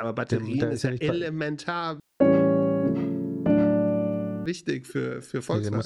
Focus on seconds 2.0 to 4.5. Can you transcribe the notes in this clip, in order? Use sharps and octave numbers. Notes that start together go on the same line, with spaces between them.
A2 E3 G3 C#4 C#5
C#3 F3 A3
A2 F#3 A3 D4 D5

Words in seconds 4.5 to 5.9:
wichtig für, für Ja, der muss